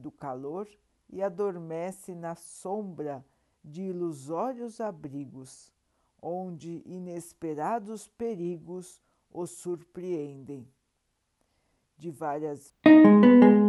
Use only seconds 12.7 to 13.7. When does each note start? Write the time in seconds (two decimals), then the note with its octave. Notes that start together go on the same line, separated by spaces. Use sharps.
12.86 D#4
13.04 G#3
13.23 B3
13.42 G#3